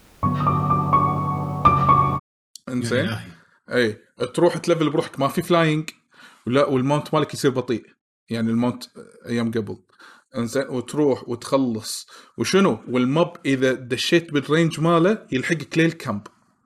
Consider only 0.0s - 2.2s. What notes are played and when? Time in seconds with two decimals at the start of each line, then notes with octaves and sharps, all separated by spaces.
0.23 G2 D3 F#3 B3 C#6
0.40 D#6
0.47 D6
0.70 D6
0.93 C#6
1.64 F2 C#3 F#3 D6
1.89 C#6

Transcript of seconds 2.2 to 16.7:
إنزين. اي تروح تلفل بروحك ما في flying ولا وال mount مالك يصير بطيء. يعني ال mount أيام قبل. إنزين وتروح وتخلص. وشنو؟ وال mob إذا دشيت بال range ماله يلحقك لل camp